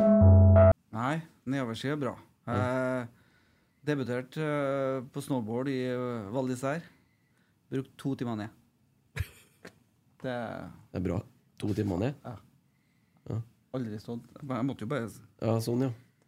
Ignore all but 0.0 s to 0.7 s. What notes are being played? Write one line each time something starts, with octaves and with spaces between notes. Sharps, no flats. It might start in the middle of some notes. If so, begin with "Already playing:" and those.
Already playing: G#3 E5
F#2
E5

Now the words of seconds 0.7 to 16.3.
Nei, nedoverski er bra. Jeg debuterte eh, på snowboard i uh, Val d'Isère. Brukte to timer ned. Det Det er bra. To timer ned? ja. Aldri stått. Jeg måtte jo bare Ja, sånn, ja.